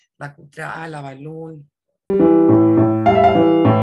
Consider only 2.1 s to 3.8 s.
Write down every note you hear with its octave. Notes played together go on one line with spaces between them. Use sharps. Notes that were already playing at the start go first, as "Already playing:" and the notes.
Already playing: G3
E3
A2
A2
G3 F5
E5
F5
E3
A2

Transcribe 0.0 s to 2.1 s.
la Cutra, la Balún,